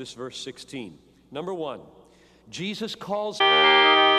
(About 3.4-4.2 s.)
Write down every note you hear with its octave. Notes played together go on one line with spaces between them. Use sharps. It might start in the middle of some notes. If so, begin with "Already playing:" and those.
Already playing: D#3 G4
D#2
A#3
D#4
D#3